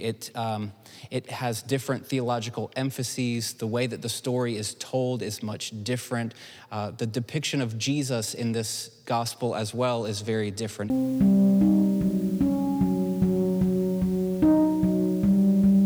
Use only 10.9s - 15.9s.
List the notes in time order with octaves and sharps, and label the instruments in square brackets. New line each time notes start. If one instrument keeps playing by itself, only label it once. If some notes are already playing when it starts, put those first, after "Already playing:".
Already playing: [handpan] C4
G3
D#4
F#3
C#4
F#3
F#3
F#3
F#3
D#4
F#3
G3
G3